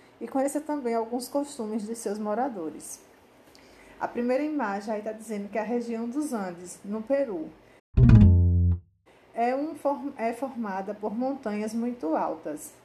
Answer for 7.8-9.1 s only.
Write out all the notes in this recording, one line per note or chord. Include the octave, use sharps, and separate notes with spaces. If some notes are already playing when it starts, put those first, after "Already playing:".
C3
A#3
A2
G#3
F2